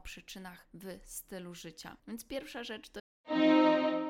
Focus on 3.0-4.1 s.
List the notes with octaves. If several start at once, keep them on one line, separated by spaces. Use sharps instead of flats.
F3 C4 D#4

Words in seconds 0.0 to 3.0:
przyczynach w stylu życia. Więc pierwsza rzecz to